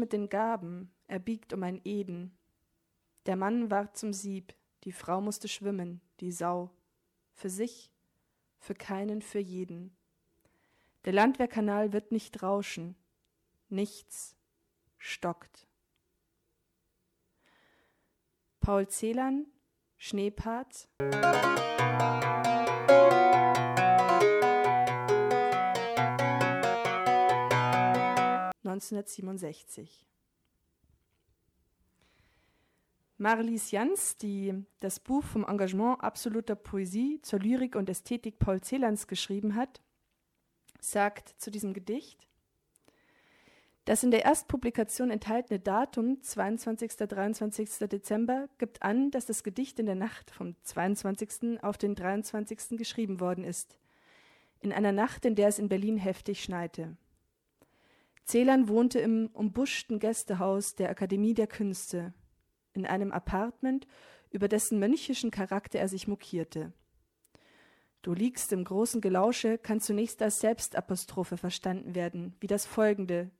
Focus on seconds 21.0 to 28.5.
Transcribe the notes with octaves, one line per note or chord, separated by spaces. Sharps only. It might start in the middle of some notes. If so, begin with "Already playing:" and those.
Already playing: C#3
G#3
F4
B3 D#4
C#4 F4
A#3 D#4
B2
A#3
B2
A#3
B2
F#3 C#4 F4
B3
B2
B2
F#3
B3
F4
G#3 D#4
B3
B2
B2
G#3
B3
F#3
A#3
B2
B2 C#4
F#3
A#3
F#3
B3
B2
B2 D#4
F#3
B3
F#3